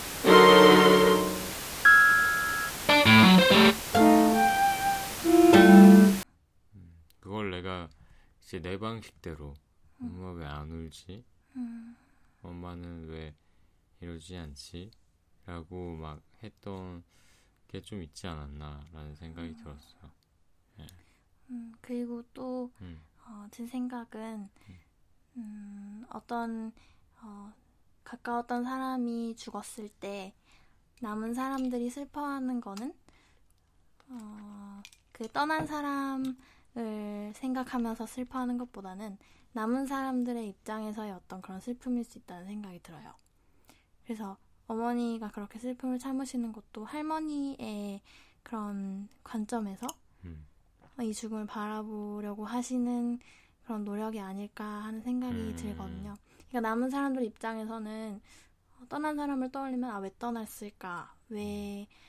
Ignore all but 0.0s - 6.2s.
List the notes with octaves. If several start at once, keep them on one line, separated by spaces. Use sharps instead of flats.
D3 F#3 D#4 A4 A#4 C6
E6 F6 G#6
D5 A5
A2
F#3
C5
G3 A3
A3 D#4 F5
G5
E4 F4
G3 A3 A4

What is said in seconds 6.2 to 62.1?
음, 그걸 내가 이제 내 방식대로, 엄마 왜 안 울지? 음, 엄마는 왜 이러지 않지? 라고 막 했던 게 좀 있지 않았나라는 생각이 들었어요. 음, 그리고 또 음, 어, 제 생각은 음, 어떤 어, 가까웠던 사람이 죽었을 때 남은 사람들이 슬퍼하는 거는 어, 그 떠난 사람을 생각하면서 슬퍼하는 것보다는 남은 사람들의 입장에서의 어떤 그런 슬픔일 수 있다는 생각이 들어요. 그래서 어머니가 그렇게 슬픔을 참으시는 것도 할머니의 그런 관점에서 음, 이 죽음을 바라보려고 하시는 그런 노력이 아닐까 하는 생각이 음. 들거든요. 그러니까 남은 사람들 입장에서는 어, 떠난 사람을 떠올리면 아 왜 떠났을까, 왜